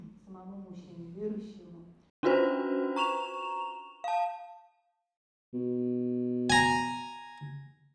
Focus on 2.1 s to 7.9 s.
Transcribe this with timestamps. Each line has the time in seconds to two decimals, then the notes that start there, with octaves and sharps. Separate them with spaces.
2.23 C#4 D4 F4 F#4 B4 C5
2.96 A#5 C#6 E7 F7
4.04 F5 A5
5.54 B2
6.50 G#5 A#5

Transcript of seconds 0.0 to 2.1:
самому мужчине, верующему,